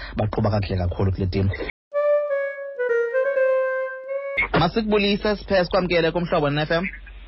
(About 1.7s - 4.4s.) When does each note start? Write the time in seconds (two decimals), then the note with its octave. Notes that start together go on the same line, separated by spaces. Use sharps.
1.94 D5
2.30 C#5
2.79 B4
2.89 A#4
3.13 C5
3.25 C#5
3.36 C5
4.08 C#5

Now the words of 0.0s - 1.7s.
baqhuba kakuhle kakhulu kule tim